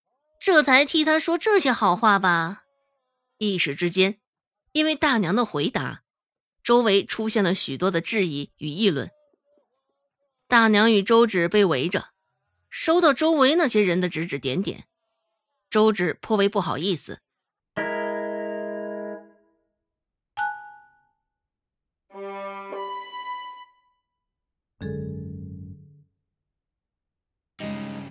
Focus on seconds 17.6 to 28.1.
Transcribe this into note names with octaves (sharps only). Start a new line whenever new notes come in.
G#3 E4 A#4
G#5 A5 F#6
G3
B5
G#1 F#2 D3 G#3 G#4 A4
G2 C#3 G#3 D#4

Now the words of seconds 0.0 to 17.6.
这才替她说这些好话吧？一时之间，因为大娘的回答，周围出现了许多的质疑与议论。大娘与周芷被围着，收到周围那些人的指指点点，周芷颇为不好意思。